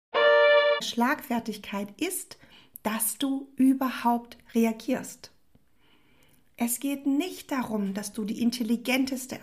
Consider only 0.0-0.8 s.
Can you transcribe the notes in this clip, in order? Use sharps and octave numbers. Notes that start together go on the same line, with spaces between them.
A#4 D5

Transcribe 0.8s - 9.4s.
Schlagfertigkeit ist, dass du überhaupt reagierst. Es geht nicht darum, dass du die intelligenteste